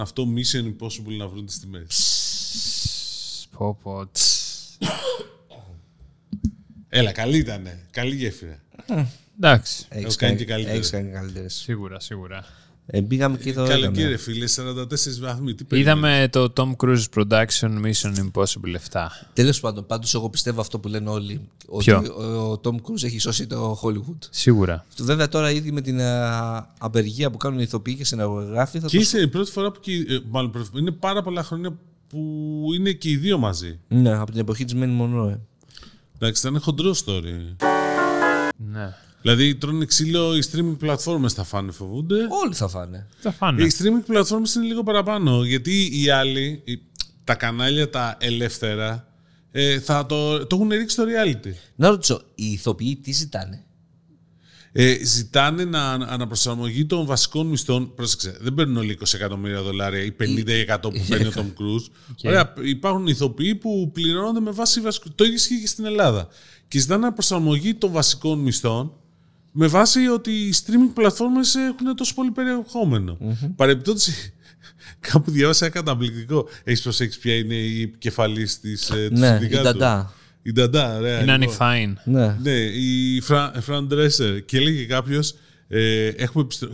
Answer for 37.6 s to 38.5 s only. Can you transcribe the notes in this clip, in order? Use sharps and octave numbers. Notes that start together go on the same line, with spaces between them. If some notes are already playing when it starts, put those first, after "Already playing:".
D3 F#3 F#5 G5
F4 E5
G#4 B4 E5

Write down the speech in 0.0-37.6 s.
αυτό mission impossible να βρουν τις τιμές. Πω, πω, τς. Έλα, καλή ήταν. Καλή γέφυρα. Εντάξει. Έχεις Έχω κάνει και καλύτερα. Έχεις κάνει καλύτερες. Σίγουρα, σίγουρα. Ε, πήγαμε και το Καλοκαίρι, είδαμε. ρε φίλε, 44 βαθμοί. Τι περιμένεις; Είδαμε το Tom Cruise Production Mission Impossible 7. Τέλος πάντων, πάντως εγώ πιστεύω αυτό που λένε όλοι. Ποιο; Ότι ο, ο Tom Cruise έχει σώσει το Hollywood. Σίγουρα. Βέβαια τώρα ήδη με την α, απεργία που κάνουν οι ηθοποιοί και σεναριογράφοι θα Και το είσαι η πρώτη φορά που. και- ε, Μάλλον, πρώτη φορά- είναι πάρα πολλά χρόνια που είναι και οι δύο μαζί. Ναι, από την εποχή της Μένι Μονρόε. Εντάξει, ήταν χοντρό story.